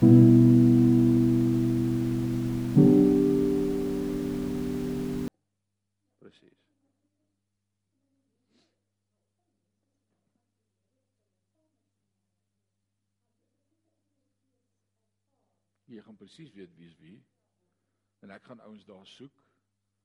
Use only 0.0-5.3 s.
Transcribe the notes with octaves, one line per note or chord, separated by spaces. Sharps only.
B2 G3 B3 E4
D3 F#3 B3 D4 G4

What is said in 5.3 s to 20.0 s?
Presies. Jy gaan presies weet wie is wie. En ek gaan ouens daar soek.